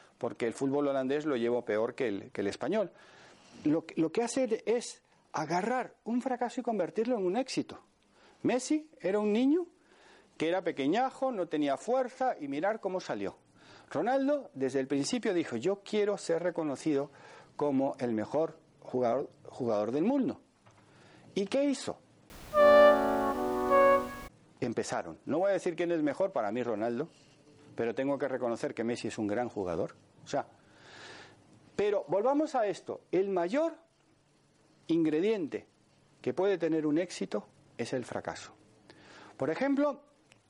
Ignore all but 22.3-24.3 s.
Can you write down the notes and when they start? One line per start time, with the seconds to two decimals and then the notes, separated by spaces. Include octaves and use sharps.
22.55 A3 C#4 F#4 D5
23.31 B3 D4 F#4
23.71 C#5